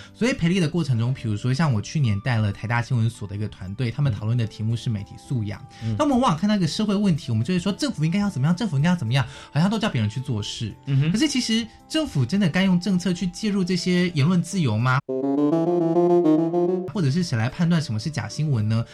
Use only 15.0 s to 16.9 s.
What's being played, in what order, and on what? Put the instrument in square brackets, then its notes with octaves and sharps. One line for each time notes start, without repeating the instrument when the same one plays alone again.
[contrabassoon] C3
C#3
D3
E3
F3
E3
F3
F3
D#3
E3
F3
F#3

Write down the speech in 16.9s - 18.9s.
或者是谁来判断什么是假新闻呢？